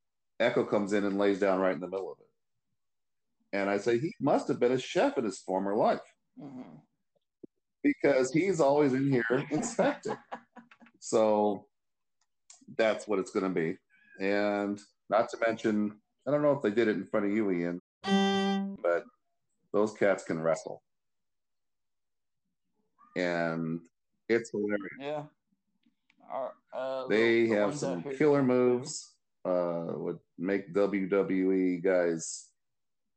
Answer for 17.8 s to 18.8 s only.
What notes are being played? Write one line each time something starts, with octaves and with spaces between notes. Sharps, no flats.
G3 G4